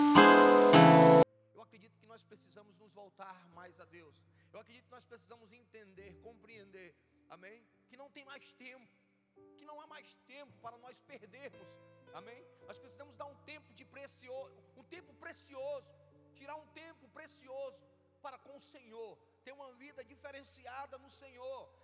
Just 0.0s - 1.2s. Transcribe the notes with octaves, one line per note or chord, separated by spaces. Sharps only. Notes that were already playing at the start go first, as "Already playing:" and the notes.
Already playing: D4
G#3 B3 E4 G#4 C5
C#3 E3 A3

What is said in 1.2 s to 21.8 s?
Eu acredito que nós precisamos nos voltar mais a Deus. Eu acredito que nós precisamos entender, compreender, amém? Que não tem mais tempo, que não há mais tempo para nós perdermos, amém? Nós precisamos dar um tempo de precioso, um tempo precioso, tirar um tempo precioso para com o Senhor, ter uma vida diferenciada no Senhor,